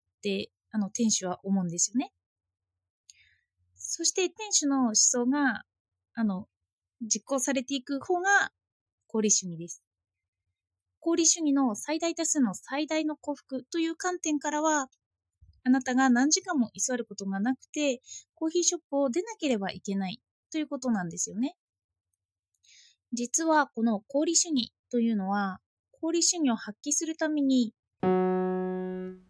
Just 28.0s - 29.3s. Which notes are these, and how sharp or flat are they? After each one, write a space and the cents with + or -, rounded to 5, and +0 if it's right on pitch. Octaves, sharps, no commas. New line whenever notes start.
F#3 -5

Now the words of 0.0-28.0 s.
てあの店主は思うんですよね。そして店主の思想があの実行されていく方が功利主義です。功利主義の最大多数の最大の幸福という観点からは、あなたが何時間も居座ることがなくて、コーヒーショップを出なければいけないということなんですよね。実はこの功利主義というのは、功利主義を発揮するために、